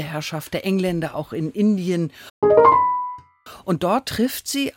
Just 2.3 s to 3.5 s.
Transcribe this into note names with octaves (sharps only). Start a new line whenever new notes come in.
G#4
D#5
A#4
C6
B5